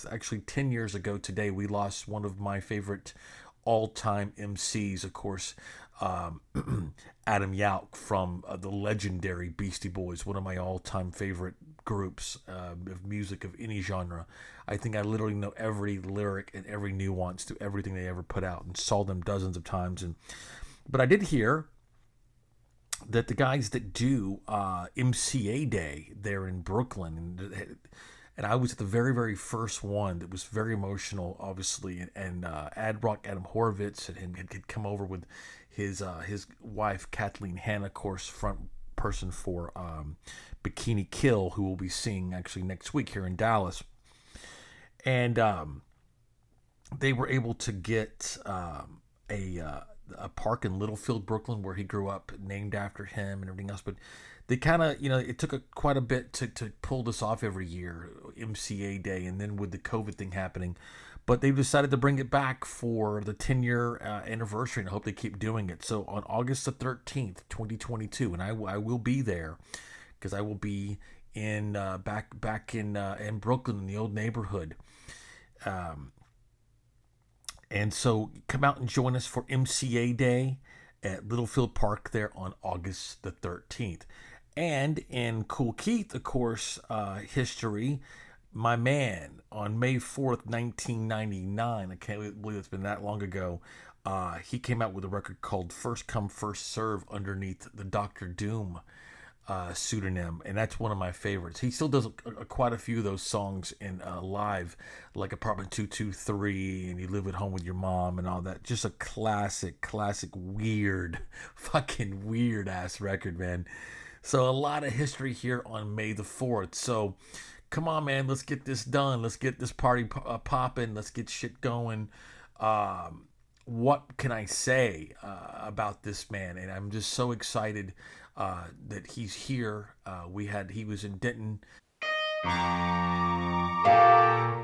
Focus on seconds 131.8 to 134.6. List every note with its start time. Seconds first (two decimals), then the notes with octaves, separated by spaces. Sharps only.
132.03 D#5
132.44 F2 A#5 C#6 D6
133.85 A#2 G4 A4 F5